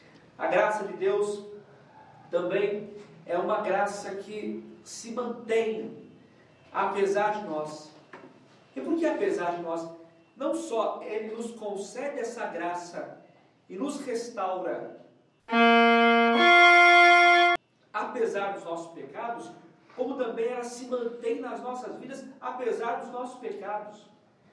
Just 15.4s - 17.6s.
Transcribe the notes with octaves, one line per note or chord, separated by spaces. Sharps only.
A#3
F4 C#6